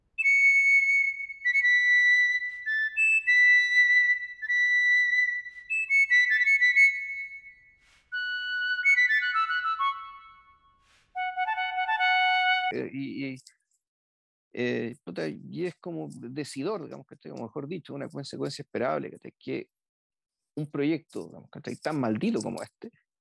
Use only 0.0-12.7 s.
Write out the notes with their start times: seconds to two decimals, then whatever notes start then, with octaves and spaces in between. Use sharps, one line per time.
0.19 E7
0.24 C#7
1.45 B6
1.54 C#7
1.63 B6
2.66 A6
2.97 E7
3.27 B6
4.42 A6
4.48 B6
5.70 E7
5.89 C#7
6.10 B6
6.30 A6
6.39 B6
6.45 C#7
6.61 B6
6.75 C#7
8.13 F#6
8.84 C#7
8.96 B6
9.09 A6
9.21 F#6
9.34 E6
9.49 F#6
9.64 E6
9.79 C#6
11.15 F#5
11.36 F#5
11.46 A5
11.56 F#5
11.76 F#5
11.87 A5
11.99 F#5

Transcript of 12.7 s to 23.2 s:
Eh, y, eh, y es como decidor, digamos, que mejor dicho, una consecuencia esperable, que, que un proyecto digamos, que tan maldito como este,